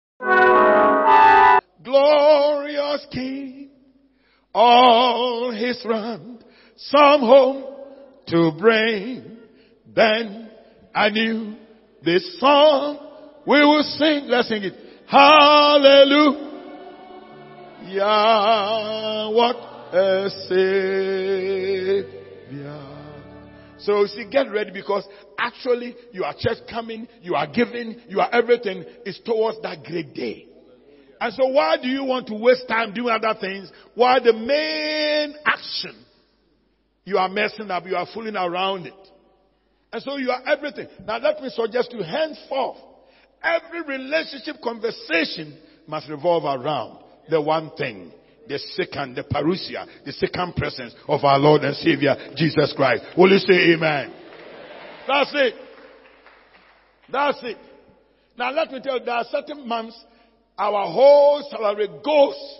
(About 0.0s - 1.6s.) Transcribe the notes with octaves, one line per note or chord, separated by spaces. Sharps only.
G#3 B3 F#4 B4
G#3 A3 C#4 D#4 D#5
G4 G#4 F#5 A5 B5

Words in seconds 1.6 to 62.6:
glorious king. All his run some home to bring. Then I knew this song we will sing. Let's sing it. Hallelujah. What a savior. So see, get ready because actually you are church coming, you are giving, you are everything is towards that great day. And so why do you want to waste time doing other things? Why the main action you are messing up, you are fooling around it. And so you are everything. Now let me suggest to henceforth, every relationship conversation must revolve around the one thing, the second, the parousia, the second presence of our Lord and Savior, Jesus Christ. Will you say amen? That's it. That's it. Now let me tell you, there are certain months our whole salary goes